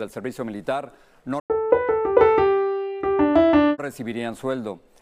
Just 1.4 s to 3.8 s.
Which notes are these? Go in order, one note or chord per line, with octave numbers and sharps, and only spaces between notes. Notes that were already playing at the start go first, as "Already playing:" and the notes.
A4
B4
A4
G4
B4
A4
G4
G4
D4
E4
D4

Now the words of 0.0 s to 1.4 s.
del servicio militar no